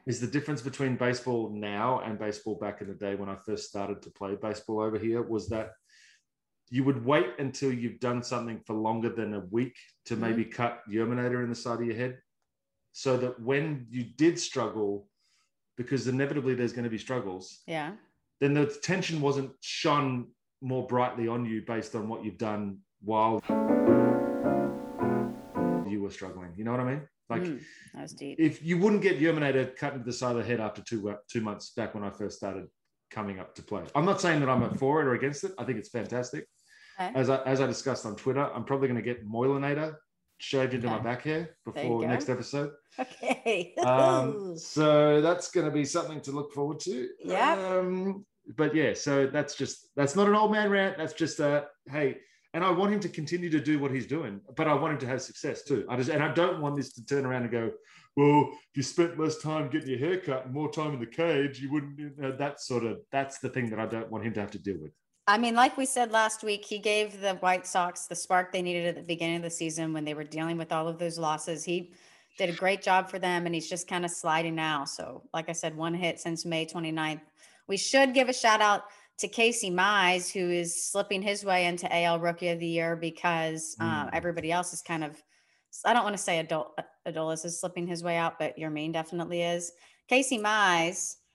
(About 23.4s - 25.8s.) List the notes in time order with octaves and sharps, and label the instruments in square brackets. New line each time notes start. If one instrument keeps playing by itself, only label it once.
[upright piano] A3 C#4
B3 D4
[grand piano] B2 A3 D4 [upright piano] C#4 F4
[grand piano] C#3 G#3 D4 F4
B2 G#3 B3 F4
D3 F3 B3